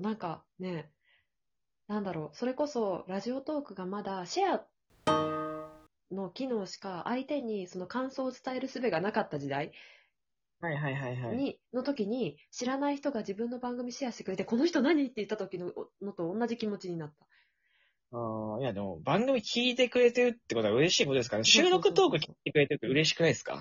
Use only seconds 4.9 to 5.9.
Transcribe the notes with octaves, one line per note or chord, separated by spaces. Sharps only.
D#3 D#5 A5 C#6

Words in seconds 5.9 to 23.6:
の機能しか相手にその感想を伝える術がなかった時代はいはいはいはい。に、の時に、知らない人が自分の番組シェアしてくれて、この人何？って言った時ののと同じ気持ちになった。あーいやでも、番組聞いてくれてるってことは嬉しいことですからね。収録トーク聞いてくれてるって嬉しくないですか？